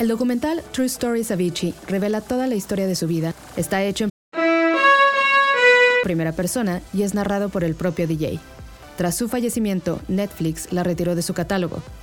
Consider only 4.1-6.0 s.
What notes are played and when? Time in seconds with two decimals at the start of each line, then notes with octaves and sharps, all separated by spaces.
4.34 E4
4.76 C#5
5.15 C#5
5.56 B4